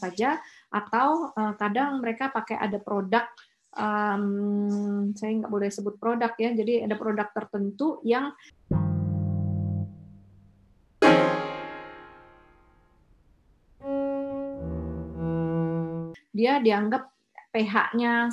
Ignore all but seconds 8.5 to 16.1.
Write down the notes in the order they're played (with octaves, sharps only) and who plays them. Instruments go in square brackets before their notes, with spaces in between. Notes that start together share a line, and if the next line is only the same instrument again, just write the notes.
[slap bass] G2 D#3 F3
[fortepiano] D#3 F3 C4 C#4 D#4 G#4
[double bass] C#4
D#2 E3
E3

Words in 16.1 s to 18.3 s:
dia dianggap pH-nya